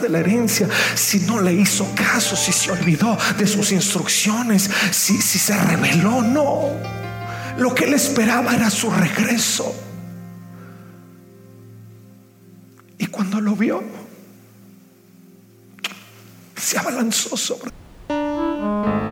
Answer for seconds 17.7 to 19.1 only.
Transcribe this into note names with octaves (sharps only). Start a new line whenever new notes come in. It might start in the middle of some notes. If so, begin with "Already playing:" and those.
D4 A#5
E4
G#3
G#1 A3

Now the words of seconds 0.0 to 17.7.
de la herencia, si no le hizo caso, si se olvidó de sus instrucciones, si, si se rebeló. No, lo que él esperaba era su regreso. Cuando lo vio, se abalanzó sobre